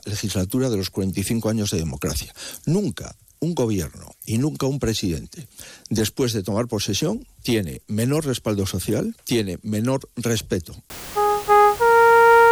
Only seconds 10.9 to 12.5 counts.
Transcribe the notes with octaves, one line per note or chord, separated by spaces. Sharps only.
G#4
G#4
A#4